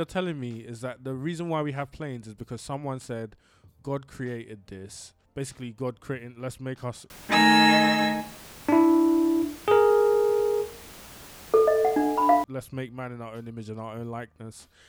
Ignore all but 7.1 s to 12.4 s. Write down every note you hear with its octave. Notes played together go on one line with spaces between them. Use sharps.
D#3 A3 D#4 G#5 E6 A#6
D4 E4
G#4 A#4
A4
D#5
F#5
D4
B5
F5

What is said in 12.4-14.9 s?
Let's make man in our own image and our own likeness,